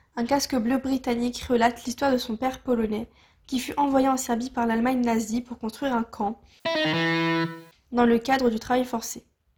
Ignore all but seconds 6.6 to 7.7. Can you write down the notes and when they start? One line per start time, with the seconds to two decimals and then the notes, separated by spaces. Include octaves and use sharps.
6.66 E4
6.75 D#4
6.84 D#3
6.94 E3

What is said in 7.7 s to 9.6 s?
dans le cadre du travail forcé.